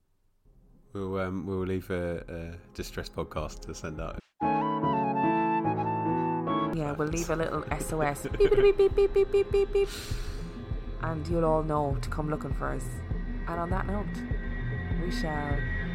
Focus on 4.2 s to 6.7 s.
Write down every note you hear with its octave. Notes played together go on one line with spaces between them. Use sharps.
D#3 A3 C#4 G#5
B5
C#3 F#3 A3 C#4 B5
A5
G#5
A5
E3 A3 E4
A2 E3 A3 D#4 F#4 G#5
G#5
A5
E3 B3 F#4
D#3 A3 C#4 E4 C#6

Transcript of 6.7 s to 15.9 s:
Yeah, we'll leave a little SOS. beep, beep, beep, beep, beep, beep, beep, beep. And you'll all know to come looking for us. And on that note, we shall